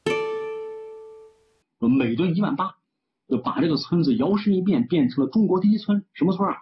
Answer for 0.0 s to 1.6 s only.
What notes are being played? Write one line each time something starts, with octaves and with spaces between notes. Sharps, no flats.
A4 D5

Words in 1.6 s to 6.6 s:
每吨一万八，就把这个村子摇身一变，变成了中国第一村，什么村啊？